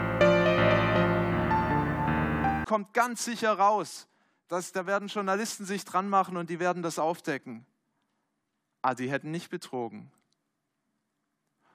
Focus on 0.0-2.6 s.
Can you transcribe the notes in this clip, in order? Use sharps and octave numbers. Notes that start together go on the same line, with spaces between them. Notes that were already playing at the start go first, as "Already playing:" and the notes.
Already playing: A1 F3 C5
F3 D5
D#5
A1
D5
F3 D#5
D#2
A5
D3 A5
D#2
G5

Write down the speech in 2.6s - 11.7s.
kommt ganz sicher raus. Das, da werden Journalisten sich dran machen und die werden das aufdecken. Ah, die hätten nicht betrogen.